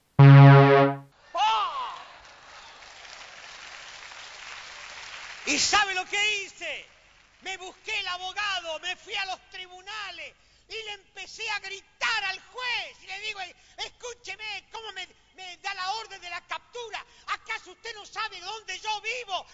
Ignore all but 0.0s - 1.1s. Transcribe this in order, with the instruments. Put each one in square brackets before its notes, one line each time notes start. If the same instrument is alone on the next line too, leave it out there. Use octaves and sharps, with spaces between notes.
[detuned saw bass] C#3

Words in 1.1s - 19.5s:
¡Oh! ¿Y sabe lo que hice? Me busqué el abogado, me fui a los tribunales, y le empecé a gritar al juez y le digo, escúcheme, ¿cómo me, da la orden de la captura? ¿Acaso usted no sabe dónde yo vivo?